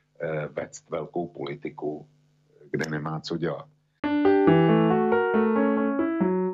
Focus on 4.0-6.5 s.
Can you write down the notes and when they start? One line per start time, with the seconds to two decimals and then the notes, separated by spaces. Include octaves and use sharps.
4.04 D4
4.25 G4
4.47 E3
4.69 A3
4.90 F#4
5.12 A#4
5.34 A3
5.56 C#4
5.77 C#4
5.99 E4
6.20 F#3